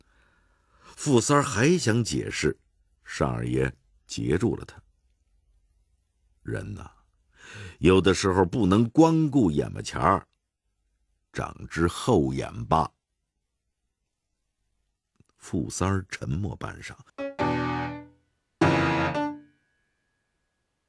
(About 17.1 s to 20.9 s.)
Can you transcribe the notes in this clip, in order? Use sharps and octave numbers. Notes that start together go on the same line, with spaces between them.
C#4
E2 B2 D4
F#1 F2 C#3 E3
D4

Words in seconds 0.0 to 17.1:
傅三还想解释，尚二爷截住了他。人呐，有的时候不能光顾眼巴前儿，长只后眼巴。傅三沉默半晌，